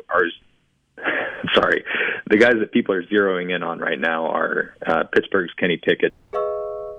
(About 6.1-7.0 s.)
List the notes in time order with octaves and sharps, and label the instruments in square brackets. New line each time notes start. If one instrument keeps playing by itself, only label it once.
[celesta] G#4 B4 D#5 F5 C#6 E6